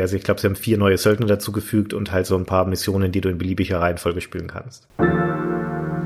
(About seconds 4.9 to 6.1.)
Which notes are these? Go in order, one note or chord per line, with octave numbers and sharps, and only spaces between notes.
D#2 F3 A4 E6 A6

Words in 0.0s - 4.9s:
Also ich glaube, sie haben vier neue Söldner dazugefügt und halt so ein paar Missionen, die du in beliebiger Reihenfolge spielen kannst.